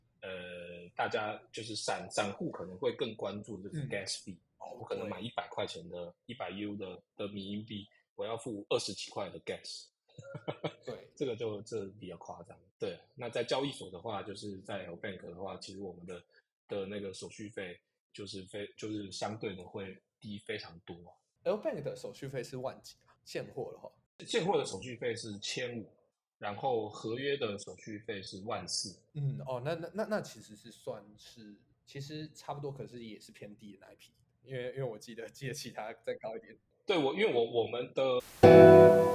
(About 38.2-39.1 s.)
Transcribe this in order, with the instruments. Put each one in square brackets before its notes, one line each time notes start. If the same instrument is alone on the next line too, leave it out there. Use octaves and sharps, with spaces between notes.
[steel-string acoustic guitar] G2 E3 B3 E4 F#4 B4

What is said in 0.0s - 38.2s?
呃 大家就是散散户可能会更关注就是 gas 币。我可能买一百块钱的一百 U 的的民营币，我要付二十几块的 gas。对，这个就这比较夸张。对，那在交易所的话，就是在 L Bank 的话，其实我们的 的那个手续费就是非就是相对的会低非常多。L Bank 的手续费是万几啊？现货的话，现货的手续费是千五，然后合约的手续费是万四。嗯，哦，那那那那其实是算是其实差不多，可是也是偏低的那一批。因为因为我记得记得其他再高一点，对我因为我我们的